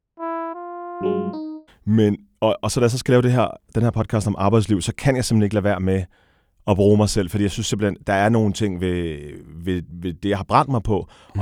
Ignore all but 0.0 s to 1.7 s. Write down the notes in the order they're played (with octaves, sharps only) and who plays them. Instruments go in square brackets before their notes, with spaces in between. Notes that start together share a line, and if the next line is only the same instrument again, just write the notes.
[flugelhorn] E4
F4
[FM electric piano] G2 F#3 G#3
D#4